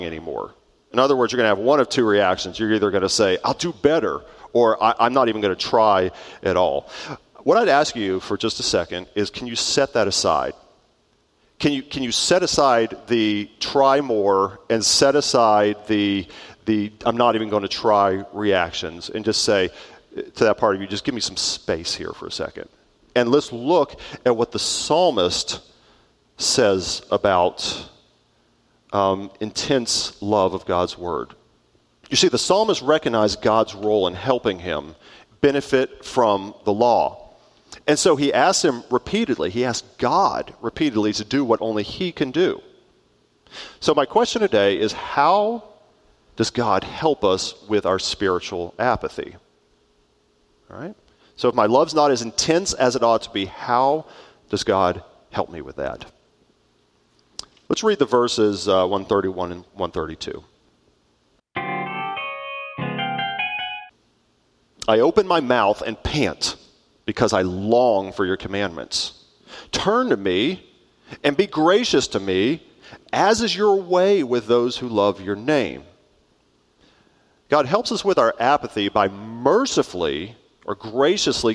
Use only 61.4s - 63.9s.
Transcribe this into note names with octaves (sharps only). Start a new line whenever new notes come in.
D3 F#3 B3 F4 G4
G4 A4
C#5 D#5
C#3 F3 G#3 B3
F5 G5
F5 G5
F#5 G#5
F#5 G#5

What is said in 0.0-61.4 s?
anymore. In other words, you're going to have one of two reactions. You're either going to say, I'll do better, or I, am not even going to try at all. What I'd ask you for just a second is can you set that aside? Can you, can you set aside the try more and set aside the, the I'm not even going to try reactions and just say to that part of you, just give me some space here for a second. And let's look at what the psalmist says about um, intense love of God's word. You see, the psalmist recognized God's role in helping him benefit from the law. And so he asked him repeatedly, he asked God repeatedly to do what only he can do. So, my question today is how does God help us with our spiritual apathy? All right? So, if my love's not as intense as it ought to be, how does God help me with that? Let's read the verses uh, 131 and 132.